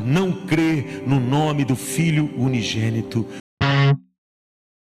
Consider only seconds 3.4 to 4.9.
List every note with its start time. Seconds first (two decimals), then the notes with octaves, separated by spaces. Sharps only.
3.62 C#3